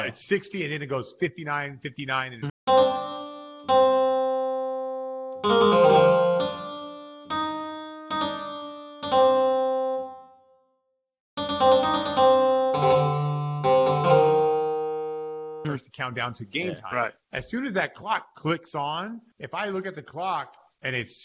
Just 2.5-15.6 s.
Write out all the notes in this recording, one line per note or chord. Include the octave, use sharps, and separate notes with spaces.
C4
D4
C4
G#3
A#3
G#3
F3
D#3
G3
F3
D4
D#4
D#4
D4
D4
C4
D4
D4
C4
D4
D#4
D4
D4
C4
D3
C3
D3
C3
D3
F3
D#3